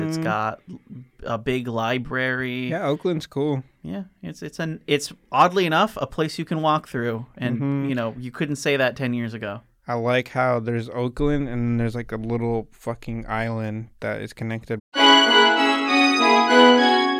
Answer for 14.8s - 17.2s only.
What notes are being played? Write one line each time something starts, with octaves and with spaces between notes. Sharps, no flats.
C#4 E4 G#4 F#6
A#3 E4 G#4
C#4 G#4 E6
C#4 F#4 D#6
A#3 E4 G#4
B3 E4 G#4 F#6
C#4 F#4 G#6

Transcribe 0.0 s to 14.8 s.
It's got a big library. Yeah, Oakland's cool. Yeah, it's it's an it's oddly enough a place you can walk through, and you know you couldn't say that ten years ago. I like how there's Oakland and there's like a little fucking island that is connected